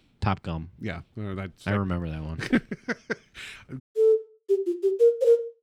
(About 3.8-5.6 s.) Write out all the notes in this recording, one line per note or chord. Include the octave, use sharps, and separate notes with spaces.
A4
G4
F4
G4
A#4
C5
A#4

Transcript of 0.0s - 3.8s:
Top Gum. Yeah, uh, that's, I remember that one.